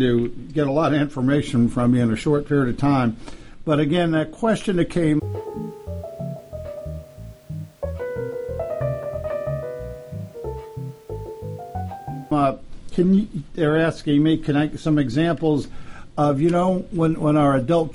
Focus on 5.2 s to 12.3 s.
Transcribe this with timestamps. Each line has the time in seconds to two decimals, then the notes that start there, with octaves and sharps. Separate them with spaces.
5.22 G2 G#4
5.35 A4
5.47 G#4
5.54 E3 A3 D4
5.87 F2 D5
6.03 E5
6.19 C#3 F3 A#3 E5
6.36 E5
6.52 E1 D#5
6.65 D5
6.77 D#5
6.85 D#2 D#3
7.18 A1
7.50 G2 D#3
7.83 E2 C#5
7.99 B4
8.16 B2 G#3 C4 A#4
8.32 B4
8.49 E1 C5
8.59 E5
8.70 D#5
8.80 D2 C3 D5
9.03 D5
9.13 E1 D#5
9.24 D#5
9.30 D5
9.47 D2 C#3 D#5
9.63 B4
9.79 A#1
10.12 G#2 D#3 F#3
10.34 A#4
10.44 C2 A4
10.77 C3 E3
11.09 G#1 A4
11.26 A4
11.42 G#2 D#3 B4
11.59 F5
11.75 F#2 F#5
11.91 G5
12.07 D3 G3 C4 G5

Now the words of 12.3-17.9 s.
up, can you? They're asking me, can I some examples of you know when when our adult